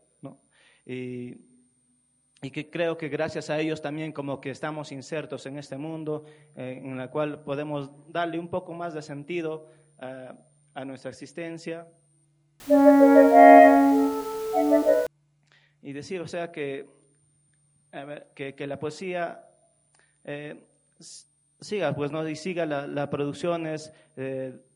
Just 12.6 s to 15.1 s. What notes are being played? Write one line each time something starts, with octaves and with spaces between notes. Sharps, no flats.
C#4 D5
D5
A#4 C#5
C#5 D#5
C#4 D#5 F5
C#4
A4
A4
D4 E5 F#5
D5 E5
B4 C#5 D#5